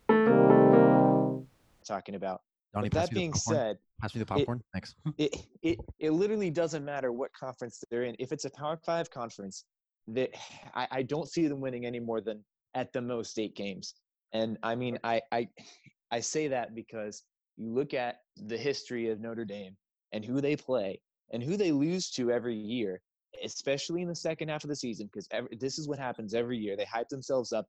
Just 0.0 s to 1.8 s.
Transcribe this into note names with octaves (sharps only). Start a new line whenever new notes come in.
A3
C3 D#3 G3 A#3
A3
A#3